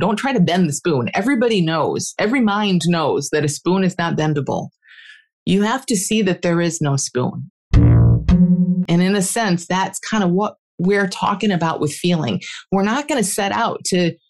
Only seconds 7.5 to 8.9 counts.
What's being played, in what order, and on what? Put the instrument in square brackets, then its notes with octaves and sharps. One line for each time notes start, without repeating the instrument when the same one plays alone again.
[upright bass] A#1 D#2
F3 F#3